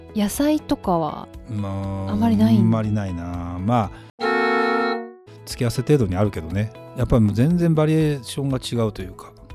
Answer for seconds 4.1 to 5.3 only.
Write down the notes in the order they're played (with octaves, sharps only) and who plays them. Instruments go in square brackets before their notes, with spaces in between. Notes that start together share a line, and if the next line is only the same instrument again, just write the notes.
[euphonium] A#3 [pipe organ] C4 E6 F6 [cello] F#4 [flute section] A4 G#5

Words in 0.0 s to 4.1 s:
野菜とかはまああまりない？あんまりないな。まあ